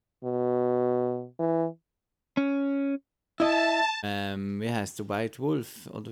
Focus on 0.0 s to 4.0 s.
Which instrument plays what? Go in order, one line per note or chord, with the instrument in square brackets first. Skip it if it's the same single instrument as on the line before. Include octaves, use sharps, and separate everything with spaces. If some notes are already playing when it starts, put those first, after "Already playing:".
[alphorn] B2
E3
[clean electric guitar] C#4
[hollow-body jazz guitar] E4 D#5 [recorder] E5 [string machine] A5